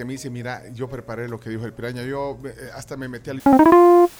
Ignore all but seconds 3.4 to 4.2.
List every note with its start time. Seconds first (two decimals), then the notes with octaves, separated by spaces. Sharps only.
3.46 C#4
3.53 C4
3.59 D#4
3.66 E4
3.72 F4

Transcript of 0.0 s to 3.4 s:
me dice, mira, yo preparé lo que dijo el piraña. Yo eh, hasta me metí al